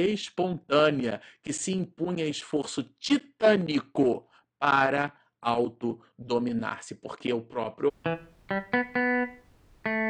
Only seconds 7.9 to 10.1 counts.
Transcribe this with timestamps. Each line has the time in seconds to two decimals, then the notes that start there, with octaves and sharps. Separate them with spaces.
8.06 E3
8.51 G3
8.73 B3
8.95 B3
9.86 A3